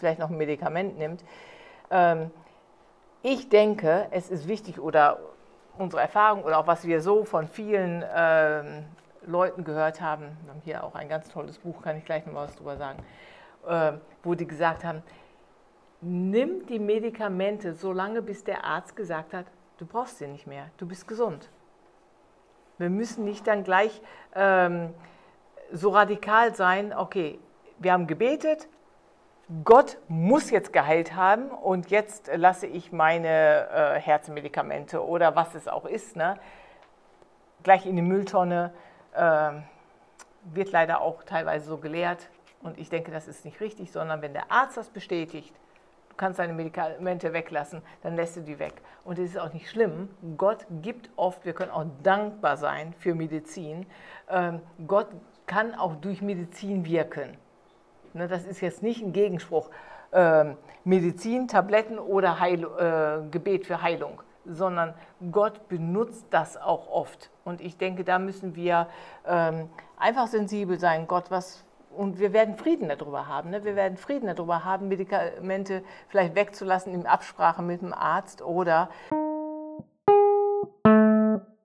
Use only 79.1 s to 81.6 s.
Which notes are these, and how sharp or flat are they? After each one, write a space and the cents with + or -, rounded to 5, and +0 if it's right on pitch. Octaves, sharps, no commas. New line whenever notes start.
D#4 -20
G#4 -30
A3 -25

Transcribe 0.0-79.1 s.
vielleicht noch ein Medikament nimmt. Ähm, ich denke, es ist wichtig oder unsere Erfahrung oder auch was wir so von vielen ähm, Leuten gehört haben, wir haben hier auch ein ganz tolles Buch, kann ich gleich noch was drüber sagen, äh, wo die gesagt haben, nimm die Medikamente so lange, bis der Arzt gesagt hat, du brauchst sie nicht mehr, du bist gesund. Wir müssen nicht dann gleich ähm, so radikal sein, okay, wir haben gebetet, Gott muss jetzt geheilt haben und jetzt lasse ich meine äh, Herzmedikamente oder was es auch ist, ne, gleich in die Mülltonne. Äh, wird leider auch teilweise so gelehrt und ich denke, das ist nicht richtig, sondern wenn der Arzt das bestätigt, kannst deine Medikamente weglassen, dann lässt du die weg. Und es ist auch nicht schlimm. Gott gibt oft, wir können auch dankbar sein für Medizin. Ähm, Gott kann auch durch Medizin wirken. Ne, das ist jetzt nicht ein Gegenspruch. Ähm, Medizin, Tabletten oder Heil, äh, Gebet für Heilung, sondern Gott benutzt das auch oft. Und ich denke, da müssen wir ähm, einfach sensibel sein. Gott, was und wir werden Frieden darüber haben. Ne? Wir werden Frieden darüber haben, Medikamente vielleicht wegzulassen in Absprache mit dem Arzt oder